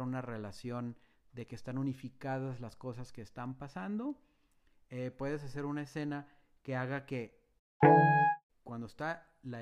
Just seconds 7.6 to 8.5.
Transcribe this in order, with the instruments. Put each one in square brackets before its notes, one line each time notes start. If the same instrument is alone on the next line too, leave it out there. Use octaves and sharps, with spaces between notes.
[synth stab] D3 E3 [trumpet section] G#5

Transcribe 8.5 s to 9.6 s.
cuando está la